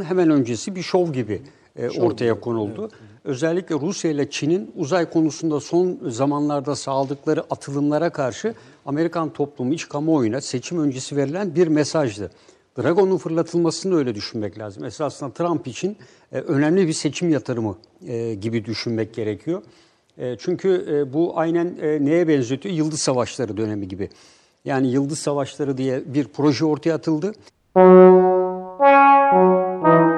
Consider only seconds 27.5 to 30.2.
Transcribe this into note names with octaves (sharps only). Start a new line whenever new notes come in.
F#3
C#4
F#3
E3 D#4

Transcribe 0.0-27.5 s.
hemen öncesi bir şov gibi ortaya konuldu. Evet. Özellikle Rusya ile Çin'in uzay konusunda son zamanlarda sağladıkları atılımlara karşı Amerikan toplumu iç kamuoyuna seçim öncesi verilen bir mesajdı. Dragon'un fırlatılmasını öyle düşünmek lazım. Esasında Trump için e, önemli bir seçim yatırımı e, gibi düşünmek gerekiyor. E, çünkü e, bu aynen e, neye benzetiyor? Yıldız Savaşları dönemi gibi. Yani Yıldız Savaşları diye bir proje ortaya atıldı.